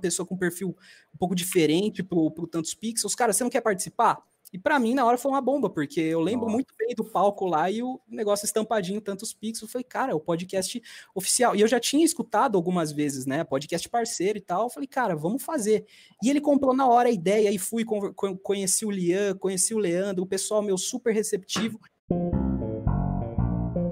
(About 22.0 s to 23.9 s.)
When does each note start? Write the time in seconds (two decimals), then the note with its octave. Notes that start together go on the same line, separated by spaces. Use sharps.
22.10 F3
22.32 C2
22.61 A2
22.86 F#1
23.21 A#2
23.38 A#1
23.76 F3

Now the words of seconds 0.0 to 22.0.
pessoa com um perfil um pouco diferente pro, pro tantos pixels, cara, você não quer participar? E para mim, na hora, foi uma bomba, porque eu lembro Nossa. muito bem do palco lá e o negócio estampadinho, tantos pixels. Eu falei, cara, é o podcast oficial. E eu já tinha escutado algumas vezes, né? Podcast parceiro e tal. Eu falei, cara, vamos fazer. E ele comprou na hora a ideia e fui, conheci o Lian, conheci o Leandro, o pessoal meu super receptivo.